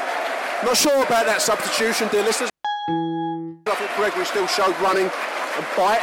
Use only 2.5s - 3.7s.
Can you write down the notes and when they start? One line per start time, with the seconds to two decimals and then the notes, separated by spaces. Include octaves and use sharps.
2.65 G#5
2.88 E3